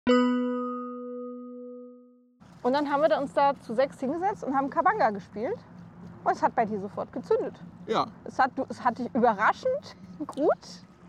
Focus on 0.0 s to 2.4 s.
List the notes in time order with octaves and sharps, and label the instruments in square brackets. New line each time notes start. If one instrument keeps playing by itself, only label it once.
[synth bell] B3 B4 D#6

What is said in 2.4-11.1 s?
und dann haben wir uns da zu sechs hingesetzt und haben Kabanga gespielt. Und es hat bei dir sofort gezündet. ja. Es hat, es hat dich überraschend gut.